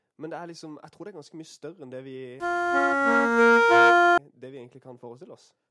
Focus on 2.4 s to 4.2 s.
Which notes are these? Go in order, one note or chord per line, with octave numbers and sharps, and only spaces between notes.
F4
C#4
A#3
A#4
F4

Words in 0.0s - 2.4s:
Men det er liksom, jeg tror det er ganske mye større enn det vi,